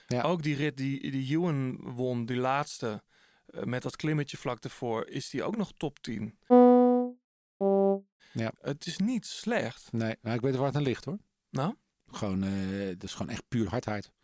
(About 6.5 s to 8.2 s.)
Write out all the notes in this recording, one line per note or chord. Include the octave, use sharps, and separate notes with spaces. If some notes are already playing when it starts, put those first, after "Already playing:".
Already playing: B3
G3